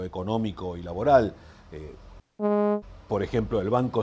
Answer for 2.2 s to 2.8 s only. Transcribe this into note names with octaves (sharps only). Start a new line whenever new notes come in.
G#3